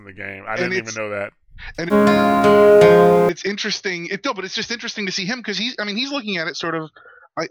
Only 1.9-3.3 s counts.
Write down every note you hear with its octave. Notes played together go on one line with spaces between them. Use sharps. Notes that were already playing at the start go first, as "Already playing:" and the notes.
Already playing: G#3 C#4 D#4
F4
G#3
F3